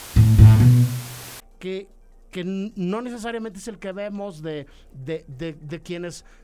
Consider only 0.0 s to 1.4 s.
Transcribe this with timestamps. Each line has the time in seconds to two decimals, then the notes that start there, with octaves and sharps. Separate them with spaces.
0.16 A2
0.38 A2
0.60 B2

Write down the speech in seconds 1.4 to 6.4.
que, que no necesariamente es el que vemos de, de, de- de quienes